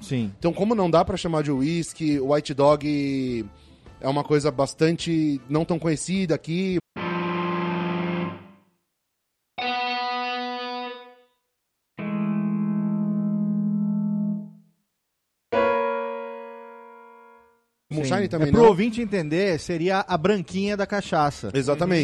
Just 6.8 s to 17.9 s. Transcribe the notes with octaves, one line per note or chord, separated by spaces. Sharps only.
G2 F3
B4 F#5
E3 G#3 A3
A#3 B4 C#5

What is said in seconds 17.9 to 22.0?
Moonshine Sim. também é, Pro não. ouvinte entender, seria a branquinha da cachaça. Exatamente.